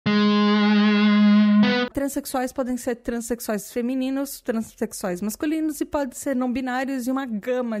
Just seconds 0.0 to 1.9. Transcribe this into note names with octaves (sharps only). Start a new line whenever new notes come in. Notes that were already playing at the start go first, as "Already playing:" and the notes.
G#3
B3